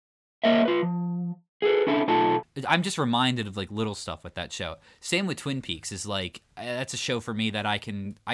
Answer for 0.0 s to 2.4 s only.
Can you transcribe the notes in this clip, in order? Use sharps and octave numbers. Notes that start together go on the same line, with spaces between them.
A#3 A#4 C#5 D#5 E5
F4 B4
F3
G#4 A4 B4
C#4 D4 E4 A4
B1 D#4 F4 A4 A5